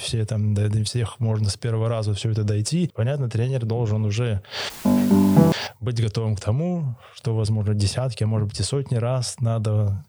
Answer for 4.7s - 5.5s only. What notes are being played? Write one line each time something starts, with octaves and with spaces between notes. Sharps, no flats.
G1
G2
E3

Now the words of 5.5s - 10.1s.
быть готовым к тому, что, возможно, десятки, а может быть и сотни раз надо